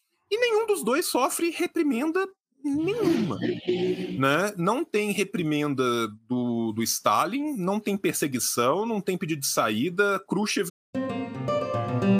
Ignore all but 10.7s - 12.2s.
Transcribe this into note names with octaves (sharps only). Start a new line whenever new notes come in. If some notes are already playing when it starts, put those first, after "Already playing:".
C4
A#3
C3
D5
C5
A#2
B2
G3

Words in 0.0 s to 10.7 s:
e nenhum dos dois sofre reprimenda nenhuma. Né? Não tem reprimenda do, do Stalin, não tem perseguição, não tem pedido de saída, Khrushchev